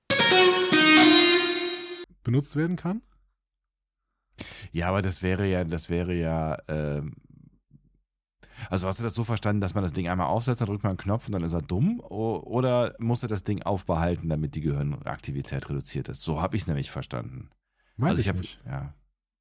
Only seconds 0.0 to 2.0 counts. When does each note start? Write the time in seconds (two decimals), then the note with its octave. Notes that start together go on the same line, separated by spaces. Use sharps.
0.11 C#5
0.21 A#4
0.32 F#4
0.73 D#4
0.97 F#4
1.04 F4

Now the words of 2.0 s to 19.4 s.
benutzt werden kann? Ja, aber das wäre ja, das wäre ja, ähm, also hast du das so verstanden, dass man das Ding einmal aufsetzt, dann drückt man einen Knopf und dann ist er dumm? Oder muss er das Ding aufbehalten, damit die Gehirnaktivität reduziert ist? So habe ich es nämlich verstanden. Weiß also ich, hab, nicht. Ja.